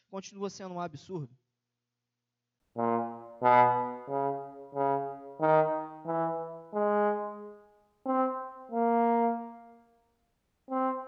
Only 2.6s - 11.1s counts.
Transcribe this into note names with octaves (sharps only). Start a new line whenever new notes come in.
A#2
B2
C#3
C#3
D#3
E3
G#3
C4
A#3
C4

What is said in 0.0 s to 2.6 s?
continua sendo um absurdo.